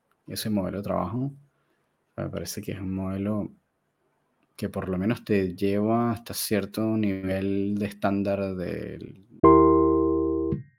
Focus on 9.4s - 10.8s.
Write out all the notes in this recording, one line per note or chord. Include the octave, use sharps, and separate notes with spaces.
D#2 E4 G4 A#4 C6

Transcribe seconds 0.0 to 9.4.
ese modelo de trabajo. Me parece que es un modelo que por lo menos te lleva hasta cierto nivel de estándar de,